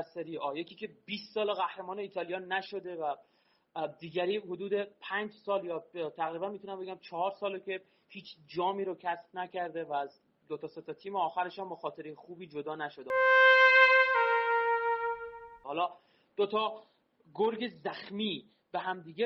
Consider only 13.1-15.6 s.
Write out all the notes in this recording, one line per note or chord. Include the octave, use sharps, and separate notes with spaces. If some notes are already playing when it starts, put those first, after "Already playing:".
Already playing: C5
A#4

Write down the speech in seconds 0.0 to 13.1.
سری آ. یکی که 20 سال قهرمان ایتالیا نشده و دیگری حدود 5 سال یا تقریبا می‌تونم بگم 4 ساله که هیچ جامی رو کسب نکرده و از دو تا سه تیم آخرش هم مخاطره خوبی جدا نشده.